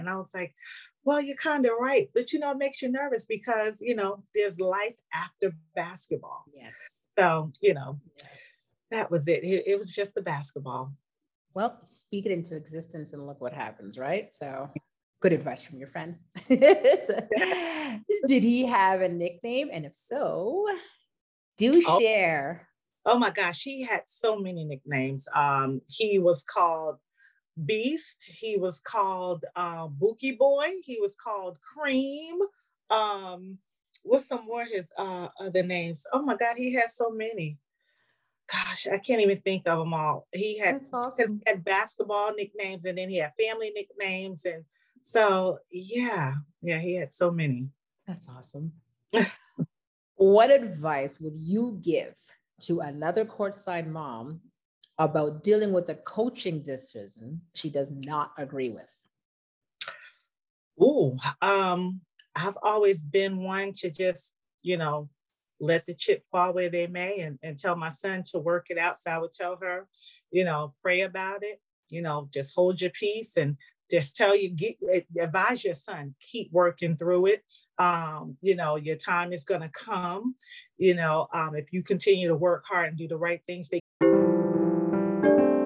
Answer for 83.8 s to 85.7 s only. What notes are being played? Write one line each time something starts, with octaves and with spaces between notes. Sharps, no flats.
E3 E4 G4 C5
G3
F3
E3
E3
F3
G3
A3 D4 G4 D5
C4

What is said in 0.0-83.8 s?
And I was like, well, you're kind of right, but you know, it makes you nervous because you know there's life after basketball. Yes. So you know, yes. that was it. it. It was just the basketball. Well, speak it into existence and look what happens, right? So good advice from your friend. so, did he have a nickname? And if so, do oh. share. Oh my gosh, he had so many nicknames. Um, he was called Beast. He was called uh, Bookie Boy. He was called Cream. Um, what's some more his uh, other names? Oh my God, he had so many. gosh, I can't even think of them all. He had, awesome. he had basketball nicknames and then he had family nicknames. And so, yeah, yeah, he had so many. That's awesome. what advice would you give to another courtside mom about dealing with a coaching decision she does not agree with? Ooh, um, I've always been one to just, you know, let the chip fall where they may and, and tell my son to work it out. So I would tell her, you know, pray about it, you know, just hold your peace and just tell you, get, advise your son, keep working through it. Um, you know, your time is going to come. You know, um, if you continue to work hard and do the right things, they